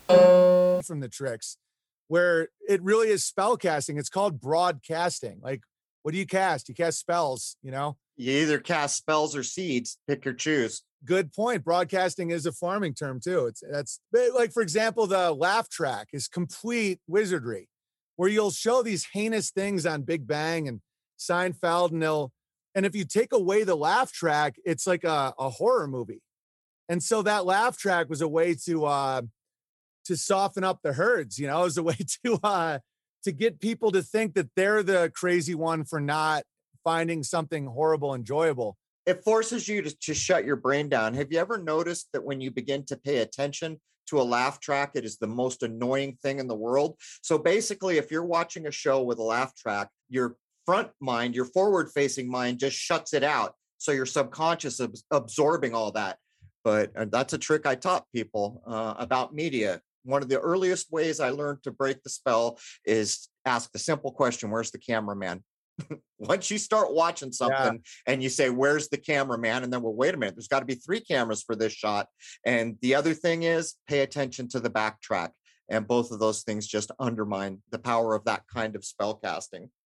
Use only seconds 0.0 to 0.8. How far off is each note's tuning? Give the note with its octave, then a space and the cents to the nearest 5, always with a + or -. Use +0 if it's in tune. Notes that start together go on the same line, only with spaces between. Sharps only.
F#3 -45